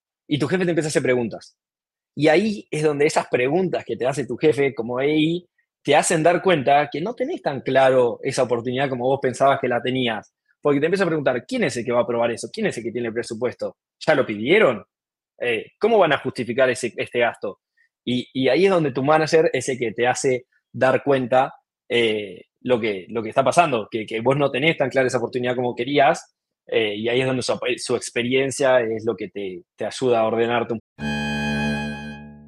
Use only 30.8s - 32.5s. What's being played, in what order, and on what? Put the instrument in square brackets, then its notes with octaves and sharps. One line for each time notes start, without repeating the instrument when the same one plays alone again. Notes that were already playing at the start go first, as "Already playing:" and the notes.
[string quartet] D2 G#5 G6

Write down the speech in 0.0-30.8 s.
Y tu jefe te empieza a hacer preguntas. Y ahí es donde esas preguntas que te hace tu jefe como EI te hacen dar cuenta que no tenés tan claro esa oportunidad como vos pensabas que la tenías. Porque te empieza a preguntar, ¿quién es el que va a aprobar eso? ¿Quién es el que tiene el presupuesto? ¿Ya lo pidieron? Eh, ¿Cómo van a justificar ese, este gasto? Y, ahí es donde tu manager es el que te hace dar cuenta eh, lo, que, lo que está pasando, que, vos no tenés tan clara esa oportunidad como querías, eh, y ahí es donde su, experiencia es lo que te, ayuda a ordenarte un